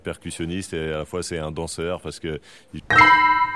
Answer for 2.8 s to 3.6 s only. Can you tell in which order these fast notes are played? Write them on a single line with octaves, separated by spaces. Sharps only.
A#6 G6 E6 C7 B5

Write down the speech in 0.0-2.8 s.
percussionniste et à la fois c'est un danseur parce que il